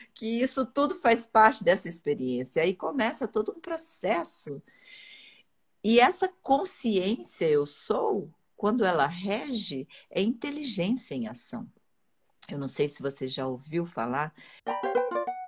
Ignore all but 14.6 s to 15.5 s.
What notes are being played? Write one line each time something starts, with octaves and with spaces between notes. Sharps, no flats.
D5 G5 A#5 B5
G4 C5 C#5 F5
B4 C5 G5
F4 D5
F#5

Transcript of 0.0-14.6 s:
Que isso tudo faz parte dessa experiência. Aí começa todo um processo. E essa consciência eu sou, quando ela rege, é inteligência em ação. Eu não sei se você já ouviu falar